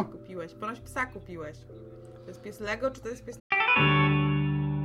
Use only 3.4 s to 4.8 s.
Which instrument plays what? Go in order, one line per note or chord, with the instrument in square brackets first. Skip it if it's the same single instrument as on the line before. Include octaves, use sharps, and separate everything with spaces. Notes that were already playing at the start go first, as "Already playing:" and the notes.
[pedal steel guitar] G4
A4
B4
[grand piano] D2 D3 G3 D4 [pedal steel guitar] A4 C#5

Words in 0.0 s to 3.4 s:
kupiłeś? Ponoć psa kupiłeś. To jest pies Lego, czy to jest pies